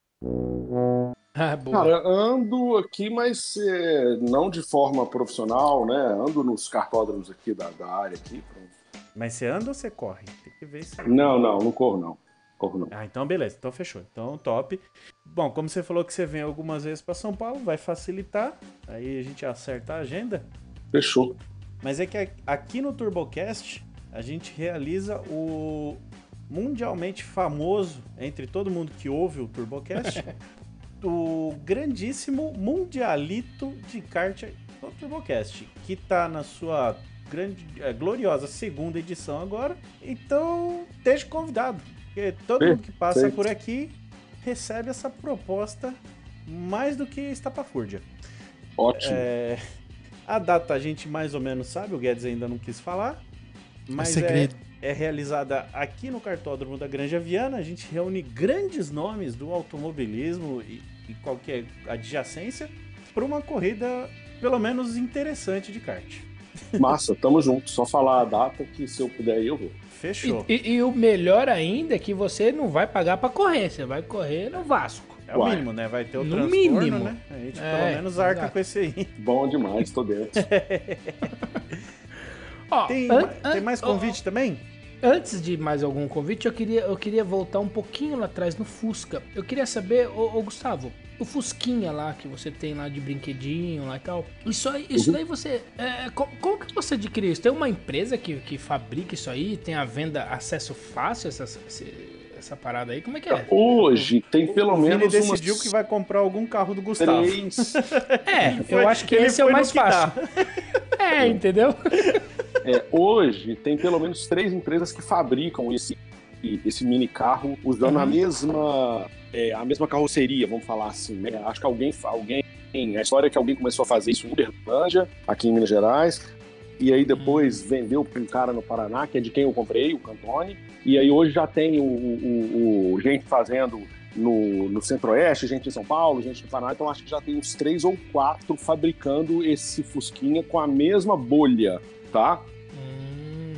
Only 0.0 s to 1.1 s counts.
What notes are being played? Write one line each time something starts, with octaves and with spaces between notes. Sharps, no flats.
B1
B2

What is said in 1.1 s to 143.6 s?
Ah, boa. Cara, ando aqui, mas é, não de forma profissional, né? Ando nos cartódromos aqui da, da área aqui. Mas você anda ou você corre? Tem que ver aí. Não, não, não corro não. Corro não. Ah, então beleza, então fechou. Então top. Bom, como você falou que você vem algumas vezes para São Paulo, vai facilitar. Aí a gente acerta a agenda. Fechou. Mas é que aqui no TurboCast a gente realiza o mundialmente famoso entre todo mundo que ouve o TurboCast, o grandíssimo mundialito de kart do TurboCast, que tá na sua grande, eh, gloriosa segunda edição agora. Então, esteja convidado, porque todo mundo que passa por aqui recebe essa proposta mais do que estapafúrdia. Ótimo. É, a data a gente mais ou menos sabe, o Guedes ainda não quis falar. Mas é, segredo. é realizada aqui no cartódromo da Granja Viana. A gente reúne grandes nomes do automobilismo e, e qualquer adjacência para uma corrida, pelo menos interessante de kart. Massa, tamo junto. Só falar a data que se eu puder eu vou. Fechou. E, e- e o melhor ainda é que você não vai pagar pra correr, você vai correr no Vasco. É o mínimo, né? Vai ter o No transtorno, mínimo. né? A gente É, pelo menos arca exato. com esse aí. Bom demais, tô dentro. Ó, Tem, an- tem an- mais ó, convite também? Antes de mais algum convite, eu queria, eu queria voltar um pouquinho lá atrás no Fusca. Eu queria saber, ô, ô, Gustavo, o Fusquinha lá que você tem lá de brinquedinho lá e tal. Isso, aí, isso Uhum. daí você. É, co- como, que você adquiriu isso? Tem uma empresa que, que fabrica isso aí? Tem a venda, acesso fácil a essa, esse- essa parada aí? Como é que é? Hoje tem pelo menos umas decidiu que vai comprar algum carro do Gustavo. três. É, eu acho que ele esse é o mais que fácil. É, entendeu? É, hoje tem pelo menos três empresas que fabricam esse, esse mini carro usando a mesma é, a mesma carroceria, vamos falar assim. né? Acho que alguém alguém a história é que alguém começou a fazer isso em Uberlândia, aqui em Minas Gerais. E aí depois vendeu para um cara no Paraná, que é de quem eu comprei, o Cantone. E aí hoje já tem o, o- o- gente fazendo no, no Centro-Oeste, gente em São Paulo, gente no Paraná. Então acho que já tem uns três ou quatro fabricando esse Fusquinha com a mesma bolha, tá?